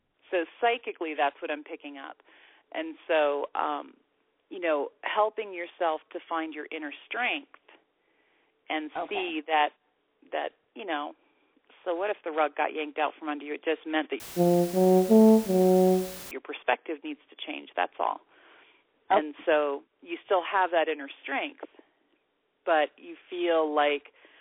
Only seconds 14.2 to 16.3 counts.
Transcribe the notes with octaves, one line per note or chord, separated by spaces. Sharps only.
F3
F#3
A3
F#3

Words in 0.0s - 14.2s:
So psychically that's what i'm picking up and so um you know helping yourself to find your inner strength and Okay. see that that you know so what if the rug got yanked out from under you it just meant that